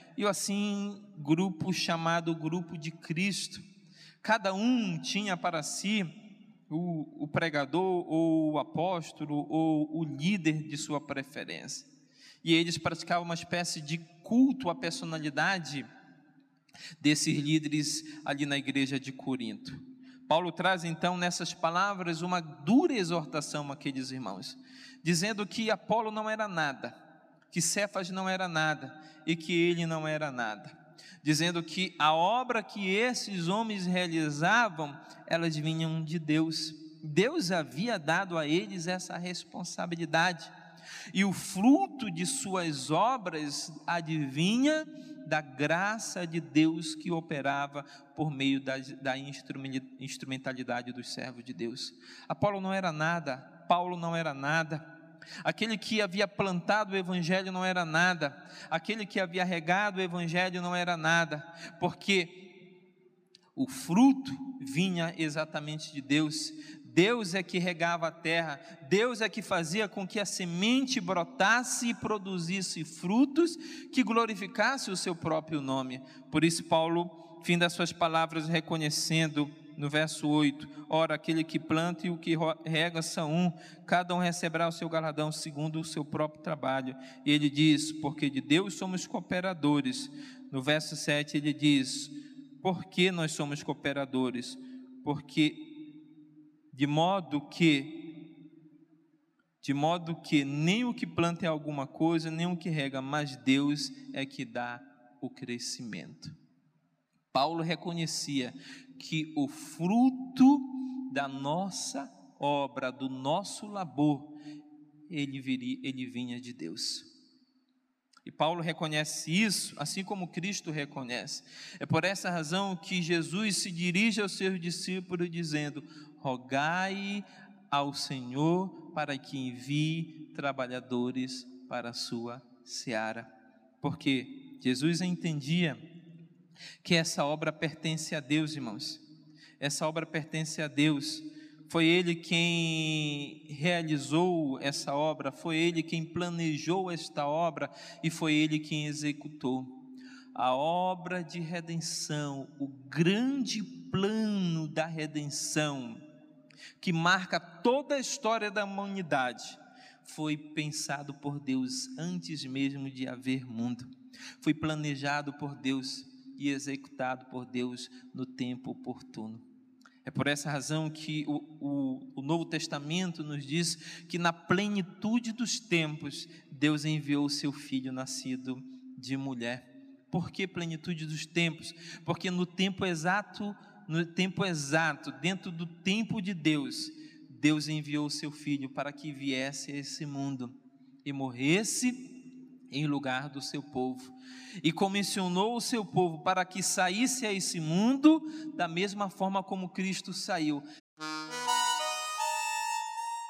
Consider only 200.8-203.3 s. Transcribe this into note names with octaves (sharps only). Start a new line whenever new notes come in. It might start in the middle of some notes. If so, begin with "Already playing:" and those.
D#3
B3
F#5 A#5 B5
D#5
A5 A#5
A#5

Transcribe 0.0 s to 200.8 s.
e assim grupo chamado Grupo de Cristo. Cada um tinha para si o, o pregador ou o apóstolo ou o líder de sua preferência. E eles praticavam uma espécie de culto à personalidade desses líderes ali na igreja de Corinto. Paulo traz então nessas palavras uma dura exortação àqueles irmãos, dizendo que Apolo não era nada, que Cefas não era nada e que ele não era nada, dizendo que a obra que esses homens realizavam, elas vinham de Deus. Deus havia dado a eles essa responsabilidade. E o fruto de suas obras adivinha da graça de Deus que operava por meio da, da instrumentalidade dos servos de Deus. Apolo não era nada, Paulo não era nada, aquele que havia plantado o Evangelho não era nada, aquele que havia regado o Evangelho não era nada, porque o fruto vinha exatamente de Deus. Deus é que regava a terra, Deus é que fazia com que a semente brotasse e produzisse frutos que glorificasse o seu próprio nome. Por isso, Paulo, fim das suas palavras, reconhecendo no verso 8: Ora, aquele que planta e o que rega são um, cada um receberá o seu galardão segundo o seu próprio trabalho. E ele diz: Porque de Deus somos cooperadores. No verso 7 ele diz: Por que nós somos cooperadores? Porque de modo que de modo que nem o que planta é alguma coisa, nem o que rega, mas Deus é que dá o crescimento. Paulo reconhecia que o fruto da nossa obra, do nosso labor, ele, viria, ele vinha de Deus. E Paulo reconhece isso, assim como Cristo reconhece. É por essa razão que Jesus se dirige aos seus discípulos dizendo: Rogai ao Senhor para que envie trabalhadores para a sua seara. Porque Jesus entendia que essa obra pertence a Deus, irmãos. Essa obra pertence a Deus. Foi Ele quem realizou essa obra, foi Ele quem planejou esta obra e foi Ele quem executou. A obra de redenção, o grande plano da redenção, que marca toda a história da humanidade, foi pensado por Deus antes mesmo de haver mundo, foi planejado por Deus e executado por Deus no tempo oportuno. É por essa razão que o, o, o, Novo Testamento nos diz que na plenitude dos tempos, Deus enviou o seu filho nascido de mulher. Por que plenitude dos tempos? Porque no tempo exato, no tempo exato, dentro do tempo de Deus, Deus enviou o seu filho para que viesse a esse mundo e morresse em lugar do seu povo. E comissionou o seu povo para que saísse a esse mundo da mesma forma como Cristo saiu,